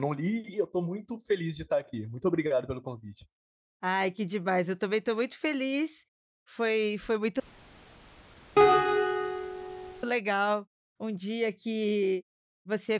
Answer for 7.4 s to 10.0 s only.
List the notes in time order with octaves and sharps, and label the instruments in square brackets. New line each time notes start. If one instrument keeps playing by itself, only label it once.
[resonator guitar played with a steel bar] F#4 G#4